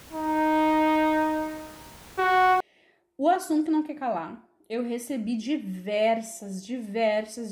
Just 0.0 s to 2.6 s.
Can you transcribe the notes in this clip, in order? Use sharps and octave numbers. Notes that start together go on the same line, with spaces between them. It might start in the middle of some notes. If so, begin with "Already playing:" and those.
D#4
F#4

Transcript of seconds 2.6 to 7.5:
O assunto não quer calar. Eu recebi diversas, diversas,